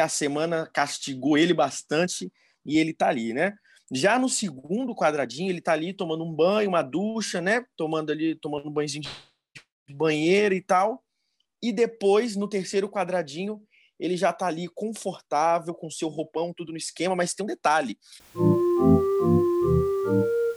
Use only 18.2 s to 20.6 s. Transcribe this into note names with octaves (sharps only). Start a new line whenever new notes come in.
A2 E3 G3 D4 F4
F2 E3 A3 C4 G4
G2 E3 A#3 F4
E2 C3 E3 G4
A2 G3 D4 A#4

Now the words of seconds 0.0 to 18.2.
A semana castigou ele bastante e ele está ali, né? Já no segundo quadradinho, ele está ali tomando um banho, uma ducha, né? Tomando ali, tomando um banhozinho de banheiro e tal. E depois, no terceiro quadradinho, ele já está ali confortável, com seu roupão, tudo no esquema, mas tem um detalhe.